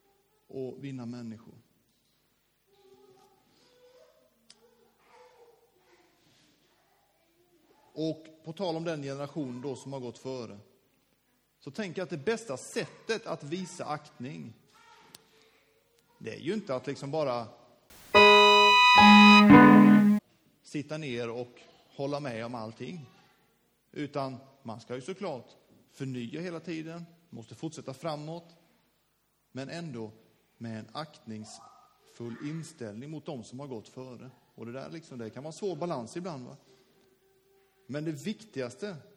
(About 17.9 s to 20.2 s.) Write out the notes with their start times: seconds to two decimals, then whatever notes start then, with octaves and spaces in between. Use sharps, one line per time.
18.15 G#3 B5 D#6
18.98 G#3 G#5
19.50 D3 B3